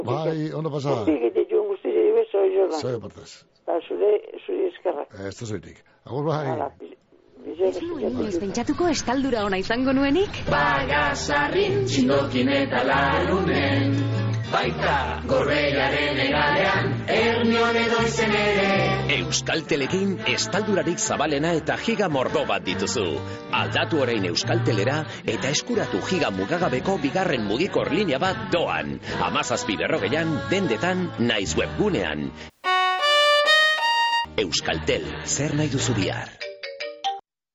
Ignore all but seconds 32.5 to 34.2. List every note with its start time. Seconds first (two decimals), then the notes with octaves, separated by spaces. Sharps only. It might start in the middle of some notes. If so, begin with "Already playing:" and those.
32.64 F#4
33.01 D5
33.46 D#5
33.80 A#5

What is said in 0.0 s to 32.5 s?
Bai, ondo pasa. Guzti egite joan guzti egite beso joan. Zoi partez. Eta zure, zure eskerrak. Ez da zoitik. Agur bai. Hala, Ez pentsatuko estaldura ona izango nuenik? Bagasarrin txindokin eta larunen Baita gorreiaren egalean Ernion edo izen ere Euskaltelekin estaldurarik zabalena eta giga mordo bat dituzu. Aldatu orain Euskaltelera eta eskuratu giga mugagabeko bigarren mugikor linea bat doan. Amazazpi berrogeian, dendetan, naiz webgunean.